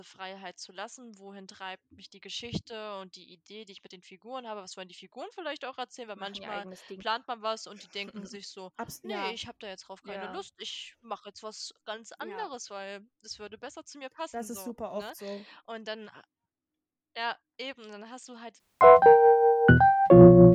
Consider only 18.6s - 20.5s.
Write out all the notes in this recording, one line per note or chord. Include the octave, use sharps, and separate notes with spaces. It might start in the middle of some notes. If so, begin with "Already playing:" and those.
B4 E5 F#5 C6
A#4 G5
E2 B2 F#6
G5
C2 B2 F3 F4 C#5